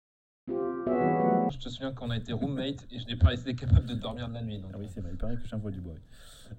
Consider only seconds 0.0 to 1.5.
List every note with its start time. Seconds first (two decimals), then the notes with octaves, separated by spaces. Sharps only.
0.48 C4 F4 G4
0.87 B3 F#4 G#4 C#5 E5
1.01 E3 G3 D#4 F4
1.20 F3 F#3 A3 F#5